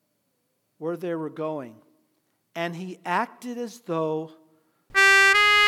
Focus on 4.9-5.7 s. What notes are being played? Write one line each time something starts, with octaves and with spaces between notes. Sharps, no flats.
G4
G#4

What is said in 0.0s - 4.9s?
where they were going, and he acted as though